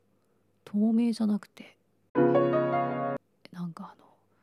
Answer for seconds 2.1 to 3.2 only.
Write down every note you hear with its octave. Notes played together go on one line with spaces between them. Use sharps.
C#3 F3 B3 B4
C#5
D#5
F5
F5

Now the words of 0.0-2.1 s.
透明じゃなくて